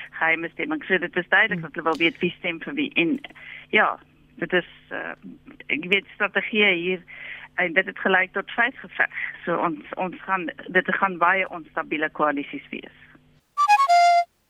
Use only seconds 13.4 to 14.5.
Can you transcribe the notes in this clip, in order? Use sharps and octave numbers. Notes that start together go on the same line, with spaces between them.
D6
G#5
C#6
F5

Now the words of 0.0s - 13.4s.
geheime stemming. So dit is duidelik dat hulle wel weet wie stem vir wie. En ja dit is uh, ek weet strategie hier en dit het gelei tot vyfgeveg so ons ons gaan dit gaan baie onstabiele koalisies wees